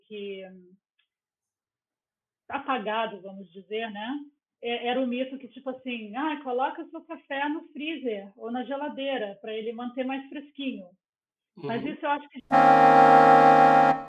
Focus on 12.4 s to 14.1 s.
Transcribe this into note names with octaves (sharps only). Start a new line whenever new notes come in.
D#3 A#3 C4 C#4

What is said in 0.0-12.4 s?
que apagado, vamos dizer, né? É, era o mito que, tipo assim, ah, coloca seu café no freezer ou na geladeira para ele manter mais fresquinho. Uhum. Mas isso eu acho que